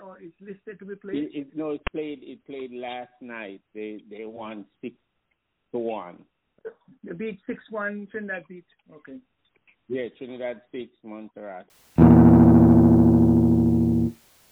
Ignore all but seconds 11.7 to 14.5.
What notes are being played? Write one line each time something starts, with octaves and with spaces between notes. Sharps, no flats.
E2 A#2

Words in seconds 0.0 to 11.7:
or is listed to be played? it, no, it played. It played last night. They they won six to one. They beat 6-1, Trinidad beat. Okay. Yeah, Trinidad six, Montserrat